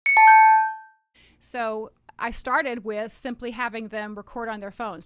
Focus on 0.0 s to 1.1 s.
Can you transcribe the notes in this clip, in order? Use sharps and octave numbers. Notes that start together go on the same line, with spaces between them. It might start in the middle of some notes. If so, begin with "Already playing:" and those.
C#7
A5
G6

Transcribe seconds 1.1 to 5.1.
So I started with simply having them record on their phones.